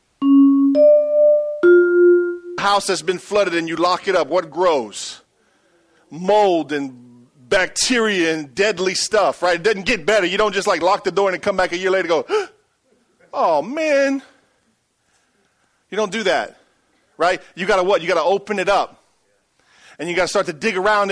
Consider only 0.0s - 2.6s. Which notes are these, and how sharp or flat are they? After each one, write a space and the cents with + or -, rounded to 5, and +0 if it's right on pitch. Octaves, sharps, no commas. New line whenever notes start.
C#4 -5
D5 +25
F4 +15